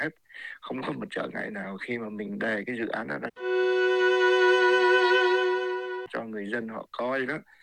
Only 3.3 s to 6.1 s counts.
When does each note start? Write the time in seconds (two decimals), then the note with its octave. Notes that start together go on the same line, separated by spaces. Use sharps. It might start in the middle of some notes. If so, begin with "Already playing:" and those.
3.40 F#4 B4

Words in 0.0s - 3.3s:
hết. Không có một trở ngại nào khi mà mình đề cái dự án đó ra